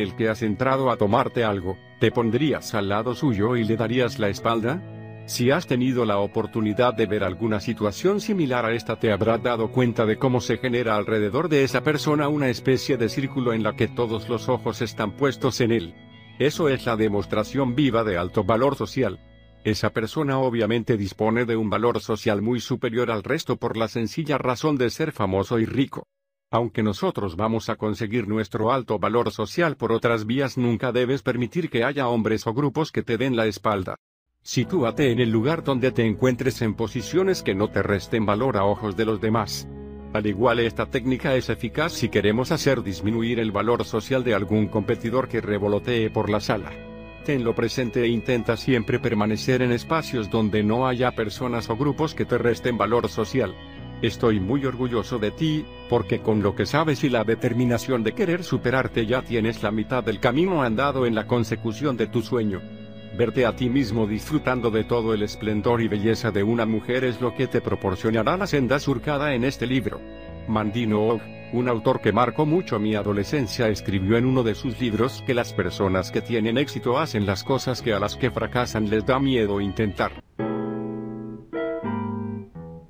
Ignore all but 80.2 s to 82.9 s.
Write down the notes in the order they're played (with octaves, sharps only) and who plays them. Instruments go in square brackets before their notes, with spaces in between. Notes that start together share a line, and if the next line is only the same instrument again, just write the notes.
[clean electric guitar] B2 A3 E4 G4 G#4 C#5
E4 A#4 D#5 E5
G#2 A#3 G4 B5
E2